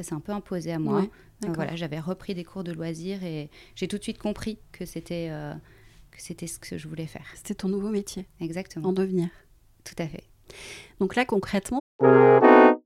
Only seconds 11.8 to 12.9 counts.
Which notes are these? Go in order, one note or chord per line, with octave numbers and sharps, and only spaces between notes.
C3 G#4 A#4
B3 C4 D#4 E4 F#4 A4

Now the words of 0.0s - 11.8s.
s'est un peu imposé à moi. Ouais, voilà, j'avais repris des cours de loisirs et j'ai tout de suite compris que c'était que c'était ce que je voulais faire. C'était ton nouveau métier, Exactement, en devenir. tout à fait. Donc là, concrètement,